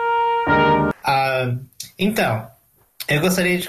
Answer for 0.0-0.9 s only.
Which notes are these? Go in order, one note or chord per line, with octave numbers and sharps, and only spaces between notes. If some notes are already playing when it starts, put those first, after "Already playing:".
Already playing: A#4
D#2 D3 G#3 A#4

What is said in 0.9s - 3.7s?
Ah, então, eu gostaria de.